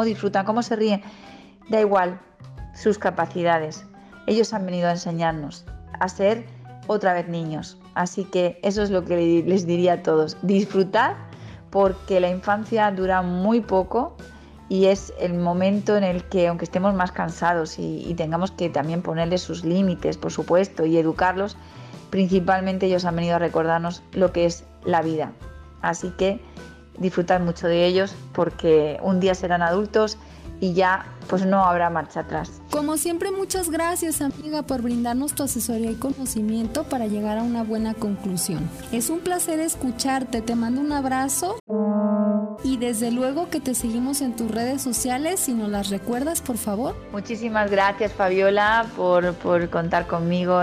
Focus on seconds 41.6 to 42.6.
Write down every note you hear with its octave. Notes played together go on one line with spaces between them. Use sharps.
G#3 A3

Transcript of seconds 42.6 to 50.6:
y desde luego que te seguimos en tus redes sociales, si nos las recuerdas, por favor. Muchísimas gracias Fabiola por, por contar conmigo